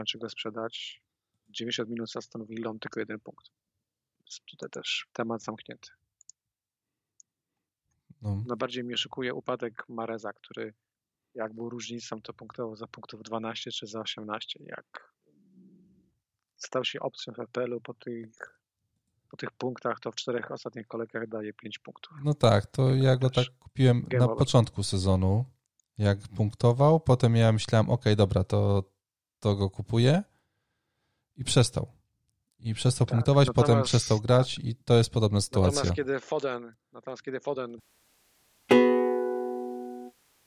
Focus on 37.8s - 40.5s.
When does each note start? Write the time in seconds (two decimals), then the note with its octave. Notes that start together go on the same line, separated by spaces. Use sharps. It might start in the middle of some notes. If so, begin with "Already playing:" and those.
38.71 B3 F#4 G#4